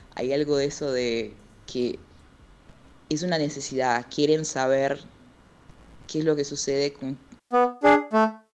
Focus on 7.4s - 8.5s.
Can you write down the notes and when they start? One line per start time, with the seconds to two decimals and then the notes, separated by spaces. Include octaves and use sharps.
7.53 B3
7.83 D4 G#4
8.13 A3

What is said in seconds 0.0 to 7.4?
hay algo de eso de que es una necesidad, quieren saber qué es lo que sucede con